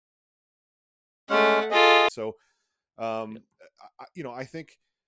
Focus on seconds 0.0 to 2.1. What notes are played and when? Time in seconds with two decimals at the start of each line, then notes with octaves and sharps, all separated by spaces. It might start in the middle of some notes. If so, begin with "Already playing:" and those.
1.30 G#3 A3 C#4 F#5
1.71 F4 G#4 A4 D#5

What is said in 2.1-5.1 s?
So um, I, you know, I think